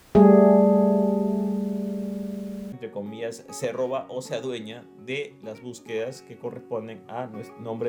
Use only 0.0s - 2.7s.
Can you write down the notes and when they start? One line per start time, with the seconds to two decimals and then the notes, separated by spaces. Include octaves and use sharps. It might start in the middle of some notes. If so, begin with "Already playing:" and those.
0.15 G3 A3 G#4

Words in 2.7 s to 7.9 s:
entre comillas, se roba o se adueña de las búsquedas que corresponden a nuestro nombre